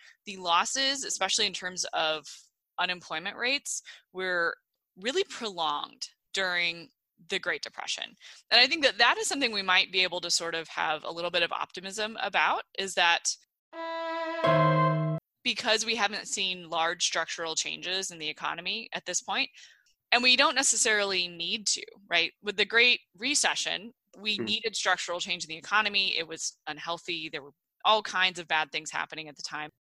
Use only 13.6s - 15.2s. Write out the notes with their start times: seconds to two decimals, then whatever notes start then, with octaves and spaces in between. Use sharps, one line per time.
13.75 E4
14.44 D#3 C5 C#5 E5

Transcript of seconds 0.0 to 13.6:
the losses especially in terms of unemployment rates were really prolonged during the Great Depression. And I think that that is something we might be able to sort of have a little bit of optimism about is that